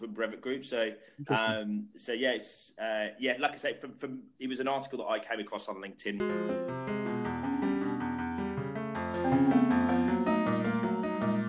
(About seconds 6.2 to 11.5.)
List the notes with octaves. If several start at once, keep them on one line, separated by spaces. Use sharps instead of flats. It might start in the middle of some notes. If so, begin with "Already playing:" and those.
Already playing: G#3 F#4
F3
C4
C3
G#3
B2 F4
E2
E2 C#4
D4
G3 C#4
B2 D4
E2
E2
G3
C#3
A3
F2
F3
C4
C#3 C#4
C4
A3 B3
F2 B3
F3 B3
F#3 A#3
A3 D#4
A#2 G3
A3 A#3
F#3 A3
D#4
G3
A#2 G#3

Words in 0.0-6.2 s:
from Brevet Group. So, um, so yeah, it's, uh, yeah, like I say, from from it was an article that I came across on LinkedIn,